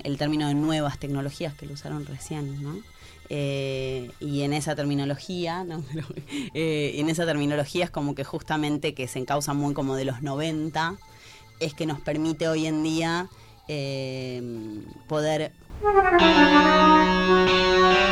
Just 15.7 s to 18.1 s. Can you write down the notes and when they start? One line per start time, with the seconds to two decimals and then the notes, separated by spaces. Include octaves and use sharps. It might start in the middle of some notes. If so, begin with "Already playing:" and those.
15.82 G#4
15.92 G4
16.01 F#4
16.11 F4
16.19 F#3 E4
16.34 D4
16.48 D4
16.62 D#4
17.26 F#4
17.48 F#3
17.90 G3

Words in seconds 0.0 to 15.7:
el término de nuevas tecnologías que lo usaron recién, ¿no? Eh, y en esa terminología, eh, en esa terminología es como que justamente que se encausa muy como de los 90, es que nos permite hoy en día eh, poder